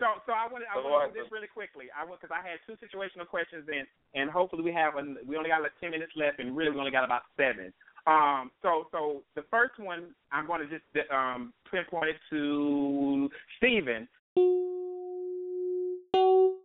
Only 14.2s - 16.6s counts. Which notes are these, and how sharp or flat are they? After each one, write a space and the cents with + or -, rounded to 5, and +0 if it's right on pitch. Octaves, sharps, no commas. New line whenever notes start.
F#4 -35
F#4 +30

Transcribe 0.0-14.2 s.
out. So, so I want to I So want to what- do this really quickly. I want because I had two situational questions in, and hopefully we have an, we only got like ten minutes left, and really we only got about seven. Um, so, so the first one I'm going to just um pinpoint it to Stephen.